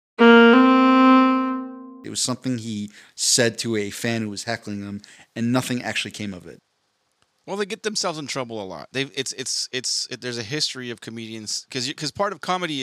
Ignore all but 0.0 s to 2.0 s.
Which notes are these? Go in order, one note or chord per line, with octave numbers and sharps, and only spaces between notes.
A#3
C4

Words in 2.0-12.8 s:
It was something he said to a fan who was heckling him, and nothing actually came of it. Well, they get themselves in trouble a lot. They it's it's it's it, there's a history of comedians because because part of comedy